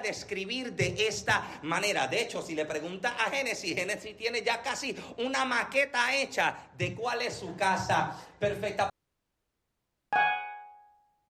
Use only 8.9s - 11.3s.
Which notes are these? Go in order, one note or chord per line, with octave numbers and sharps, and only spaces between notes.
F#5 G#5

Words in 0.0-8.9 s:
describir de esta manera. De hecho, si le pregunta a Génesis, Génesis tiene ya casi una maqueta hecha de cuál es su casa perfecta.